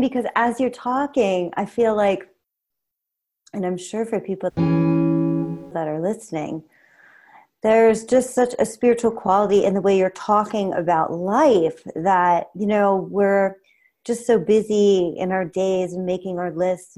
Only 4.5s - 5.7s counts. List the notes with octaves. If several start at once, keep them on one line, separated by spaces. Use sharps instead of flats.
E3 C#4 G#4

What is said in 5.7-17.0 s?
that are listening, there's just such a spiritual quality in the way you're talking about life that you know we're just so busy in our days and making our lists